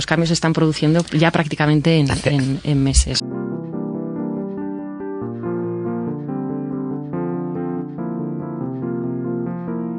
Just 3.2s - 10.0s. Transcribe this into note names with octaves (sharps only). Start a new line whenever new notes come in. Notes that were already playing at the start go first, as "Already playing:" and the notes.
Already playing: C3 G3 A#3 F4
G3 A#3 F4
E3
G3 A#3 D4
E3
G3 A#3 D4
G3
D4 G4
G3
D4 G4
A#2
F3 A#3 F4
A#2
F3 A#3 F4
D3
G3 C4
D3
G3 C4
D3
F3 C4 F4 A4
D3
F3 C4 F4 A4
D3
F3 A#3 E4
D3
F3 A#3 E4
C3
F3 A#3 F4
C3
F3 A#3 F4
F3
A#3 E4 A#4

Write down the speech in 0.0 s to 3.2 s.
cambios se están produciendo ya prácticamente en, en, en meses.